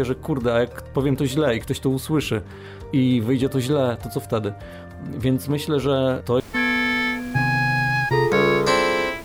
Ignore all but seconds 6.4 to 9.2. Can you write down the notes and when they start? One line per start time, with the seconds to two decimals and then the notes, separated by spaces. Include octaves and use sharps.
6.54 B3 A4 G#6 D7
7.35 C3 D#3 C4 G#5
8.11 C3 F4 G#4 A4 A#5
8.32 C#2 G3 C#5
8.67 C4 D4 E4